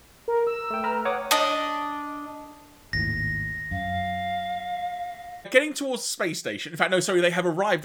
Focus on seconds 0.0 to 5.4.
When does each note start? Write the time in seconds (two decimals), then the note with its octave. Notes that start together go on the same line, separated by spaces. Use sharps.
0.28 A#4
0.47 E6
0.70 A3 G5
0.84 B4 A#5 F6
1.05 C#5 F#5 D6 D#6
1.31 D4 D#5
2.93 G#1 D#2 A2 A#6
3.71 F#2 F5